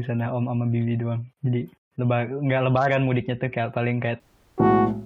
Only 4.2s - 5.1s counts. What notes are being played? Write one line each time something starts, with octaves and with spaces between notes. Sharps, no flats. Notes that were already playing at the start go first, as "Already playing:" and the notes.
B1 A2 E3 G#3 F#4